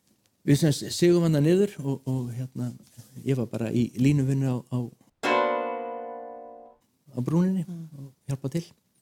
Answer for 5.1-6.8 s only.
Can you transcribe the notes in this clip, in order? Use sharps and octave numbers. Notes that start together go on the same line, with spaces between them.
A#3 B3 D4 F#4 B4 C5